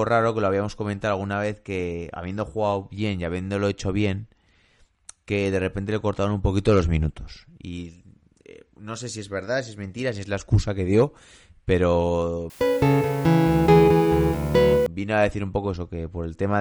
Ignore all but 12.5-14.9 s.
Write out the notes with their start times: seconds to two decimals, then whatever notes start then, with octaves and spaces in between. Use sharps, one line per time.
12.61 C#4 B4
12.82 C#3 A4
13.04 C#3
13.25 E3
13.47 D2
13.68 E3 G#4
13.90 E3
14.11 D2
14.33 D2
14.54 F#3 B4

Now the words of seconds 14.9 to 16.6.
vino a decir un poco eso, que por el tema